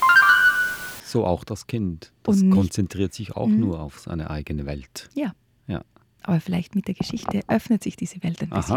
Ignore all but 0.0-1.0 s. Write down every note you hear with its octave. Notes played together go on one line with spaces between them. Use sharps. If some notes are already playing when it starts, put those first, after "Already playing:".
C6
F6
G6
D6
F#6